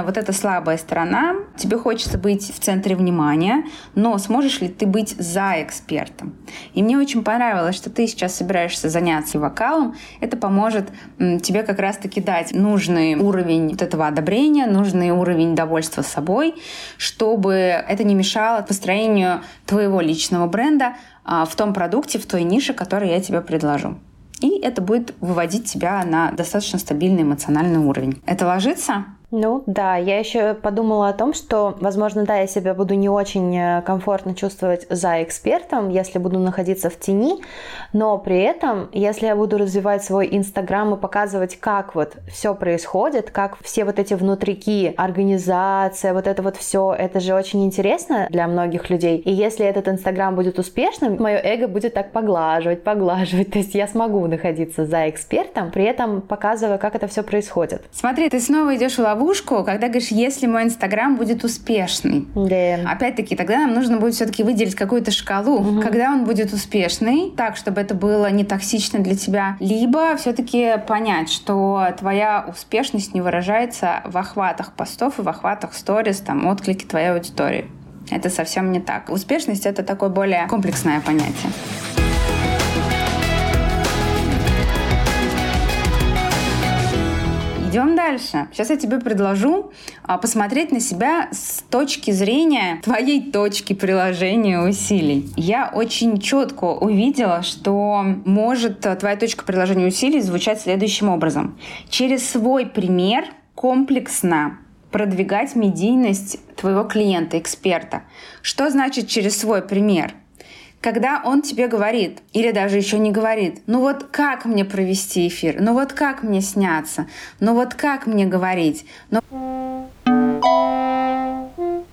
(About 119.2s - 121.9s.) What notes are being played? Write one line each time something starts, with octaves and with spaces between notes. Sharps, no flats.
C4
D3 B3
C4 E5 F#5 B5
F4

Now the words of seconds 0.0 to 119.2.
вот эта слабая сторона, тебе хочется быть в центре внимания, но сможешь ли ты быть за экспертом? И мне очень понравилось, что ты сейчас собираешься заняться вокалом. Это поможет тебе как раз-таки дать нужный уровень вот этого одобрения, нужный уровень довольства собой, чтобы это не мешало построению твоего личного бренда а, в том продукте, в той нише, который я тебе предложу и это будет выводить тебя на достаточно стабильный эмоциональный уровень. Это ложится? Ну да, я еще подумала о том, что, возможно, да, я себя буду не очень э, комфортно чувствовать за экспертом, если буду находиться в тени, но при этом, если я буду развивать свой Инстаграм и показывать, как вот все происходит, как все вот эти внутрики, организация, вот это вот все, это же очень интересно для многих людей. И если этот Инстаграм будет успешным, мое эго будет так поглаживать, поглаживать, то есть я смогу находиться за экспертом, при этом показывая, как это все происходит. Смотри, ты снова идешь в ловушку ловушку, когда говоришь, если мой Инстаграм будет успешный. Да. Опять-таки, тогда нам нужно будет все-таки выделить какую-то шкалу, угу. когда он будет успешный, так, чтобы это было не токсично для тебя, либо все-таки понять, что твоя успешность не выражается в охватах постов и в охватах сторис, там, отклики твоей аудитории. Это совсем не так. Успешность— это такое более комплексное понятие. Идем дальше. Сейчас я тебе предложу а, посмотреть на себя с точки зрения твоей точки приложения усилий. Я очень четко увидела, что может твоя точка приложения усилий звучать следующим образом. Через свой пример комплексно продвигать медийность твоего клиента, эксперта. Что значит через свой пример? Когда он тебе говорит, или даже еще не говорит, ну вот как мне провести эфир, ну вот как мне сняться, ну вот как мне говорить, ну